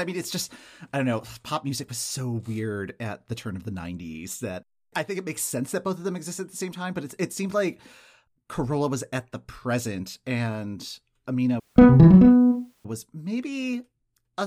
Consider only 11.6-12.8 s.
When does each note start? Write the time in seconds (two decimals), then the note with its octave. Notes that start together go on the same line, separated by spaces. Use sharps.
11.78 B3
11.89 C3
12.00 E3
12.10 F#3
12.21 B3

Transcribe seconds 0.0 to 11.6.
mean, it's just, I don't know, pop music was so weird at the turn of the 90s that I think it makes sense that both of them exist at the same time, but it's, it seemed like Carola was at the present and Amina